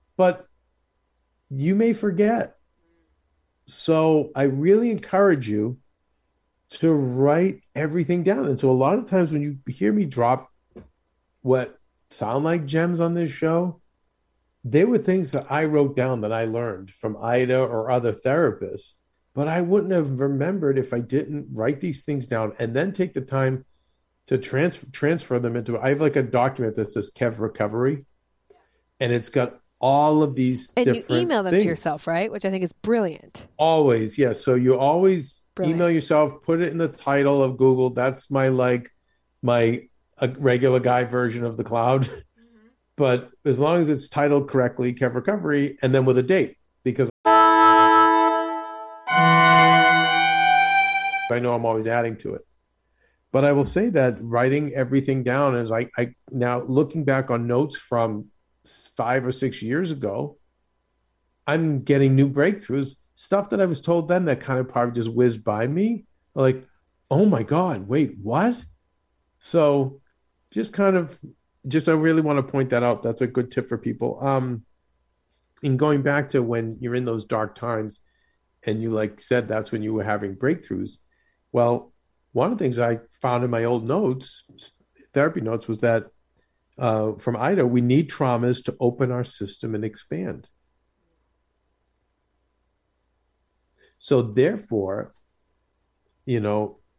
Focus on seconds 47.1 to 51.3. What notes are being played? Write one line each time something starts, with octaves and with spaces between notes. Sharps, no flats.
E4 A4
E3 F#5 C6
G5